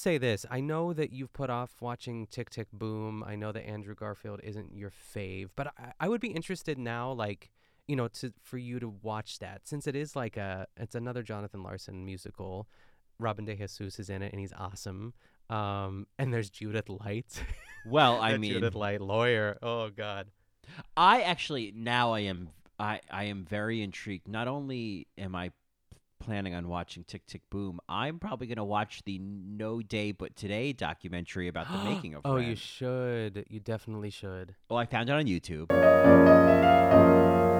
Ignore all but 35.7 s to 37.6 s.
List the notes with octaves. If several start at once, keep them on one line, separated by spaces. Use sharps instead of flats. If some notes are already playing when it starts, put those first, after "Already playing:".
Already playing: F#2 C#3 F3 A#3 C#4 C#5 D5
D#5
F#2 C#3 F3 A#3 C#4 D5
D#5
E5
F5
E5
F#2 C#3 F3 A#3 C#4 D#5